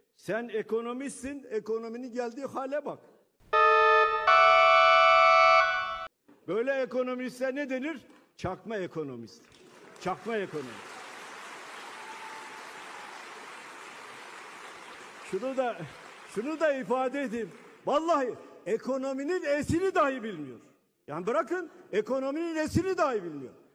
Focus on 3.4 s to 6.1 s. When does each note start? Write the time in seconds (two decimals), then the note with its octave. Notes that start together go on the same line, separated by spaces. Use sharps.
3.53 A4 D#5
4.27 E5 F#5 C#6 D6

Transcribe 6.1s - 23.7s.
Böyle ekonomiste ne denir? Çakma ekonomist. Çakma ekonomist. Şunu da şunu da ifade edeyim. Vallahi ekonominin esini dahi bilmiyor. Yani bırakın ekonominin esini dahi bilmiyor.